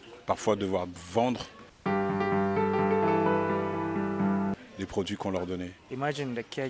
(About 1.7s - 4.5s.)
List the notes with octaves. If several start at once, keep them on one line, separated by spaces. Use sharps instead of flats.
G2 G4
G2
G4
G2
G2 A4
G4
G2
A4
E3
A4
G2 B4
G3
E3
G3
G2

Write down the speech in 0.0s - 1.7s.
parfois devoir vendre